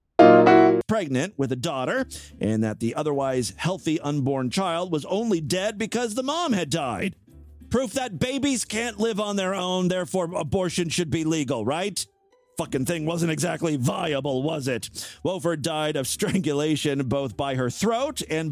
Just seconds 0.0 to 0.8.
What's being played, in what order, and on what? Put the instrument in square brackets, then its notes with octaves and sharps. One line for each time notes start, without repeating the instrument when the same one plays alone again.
[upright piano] A#2 F#3 A#3 D#4 F4
E4 F#4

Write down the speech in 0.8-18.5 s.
pregnant with a daughter and that the otherwise healthy unborn child was only dead because the mom had died. Proof that babies can't live on their own, therefore abortion should be legal, right? Fucking thing wasn't exactly viable, was it? Woford died of strangulation both by her throat and